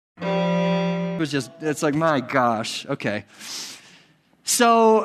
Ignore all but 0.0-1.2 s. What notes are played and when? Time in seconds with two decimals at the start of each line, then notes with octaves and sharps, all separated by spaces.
0.17 F3 G3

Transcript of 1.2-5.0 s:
was just, it's like, my gosh, okay. So